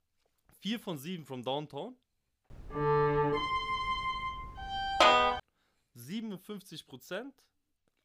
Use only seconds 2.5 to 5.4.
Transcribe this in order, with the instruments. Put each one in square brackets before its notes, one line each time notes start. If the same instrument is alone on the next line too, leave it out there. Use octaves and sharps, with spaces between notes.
[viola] D3
C6
G5
[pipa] G#3 B3